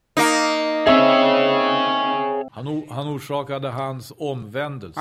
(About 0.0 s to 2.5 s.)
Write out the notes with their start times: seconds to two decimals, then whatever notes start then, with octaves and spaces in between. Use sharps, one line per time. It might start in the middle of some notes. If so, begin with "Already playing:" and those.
0.17 A#3 D#4
0.87 C4 G#4 C#5 E5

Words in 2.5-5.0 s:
Han, han orsakade hans omvändelse.